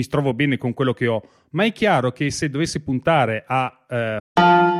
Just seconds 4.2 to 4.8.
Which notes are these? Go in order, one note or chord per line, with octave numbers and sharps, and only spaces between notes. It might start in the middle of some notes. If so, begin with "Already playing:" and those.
F3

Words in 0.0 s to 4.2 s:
trovo bene con quello che ho, ma è chiaro che se dovessi puntare a eh,